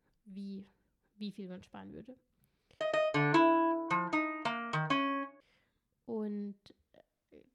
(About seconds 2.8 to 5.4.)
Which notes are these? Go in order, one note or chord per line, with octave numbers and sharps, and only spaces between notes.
D#5
D#5
D3
E4
F3
D#4
A#3
D#3
C#4